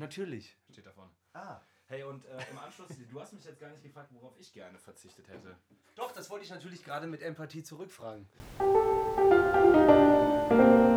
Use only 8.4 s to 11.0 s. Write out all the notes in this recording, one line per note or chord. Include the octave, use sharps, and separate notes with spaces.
G4
A4
G4
F4
G4
F4
D#4
D4
A#3
C4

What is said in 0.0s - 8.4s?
Natürlich. Steht davon. Ah. Hey, und äh, im Anschluss, du hast mich jetzt gar nicht gefragt, worauf ich gerne verzichtet hätte. Doch, das wollte ich natürlich gerade mit Empathie zurückfragen.